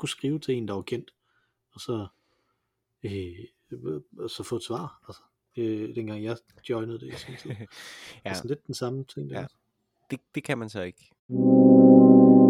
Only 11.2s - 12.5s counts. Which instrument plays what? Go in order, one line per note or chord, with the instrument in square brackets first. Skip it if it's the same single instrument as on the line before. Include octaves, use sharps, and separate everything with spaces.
[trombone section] B2 G3 C4 D#4